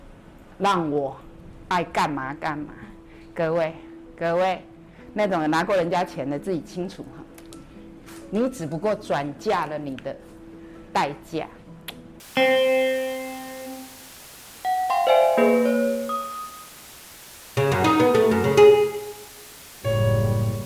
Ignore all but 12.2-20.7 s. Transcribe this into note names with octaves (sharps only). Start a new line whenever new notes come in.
C4
F#5
F5 G5 C6
C5 D5 E5 G#5 D7
A#3 G#4 B4
C#5
D#6
C#3
F#2
D#4
B3
A3
F#2
C#3
G#4
F#1 A2 G3 C#5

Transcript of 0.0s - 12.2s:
让我爱干嘛干嘛。各位，各位，那种拿过人家钱的自己清楚哈。你只不过转嫁了你的代价，